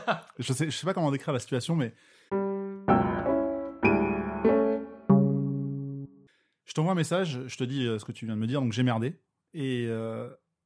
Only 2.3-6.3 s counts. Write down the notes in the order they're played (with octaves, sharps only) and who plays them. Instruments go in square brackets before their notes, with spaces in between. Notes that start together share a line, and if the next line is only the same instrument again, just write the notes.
[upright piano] G3
F#1 C#2 B2 G5 E6
C#4 E4
D2 A2 G3 G#3 D7 D#7
A3 C#4
[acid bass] C#3 [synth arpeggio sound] G3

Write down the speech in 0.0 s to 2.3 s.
je sais, je sais pas comment décrire la situation, mais